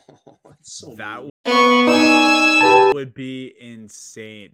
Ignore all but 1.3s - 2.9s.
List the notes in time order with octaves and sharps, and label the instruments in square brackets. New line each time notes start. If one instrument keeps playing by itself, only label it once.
[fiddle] B3 C#6
[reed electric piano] D#4 D5 [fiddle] G#5 E6
[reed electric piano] G4 B4 A5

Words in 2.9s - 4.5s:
would be insane.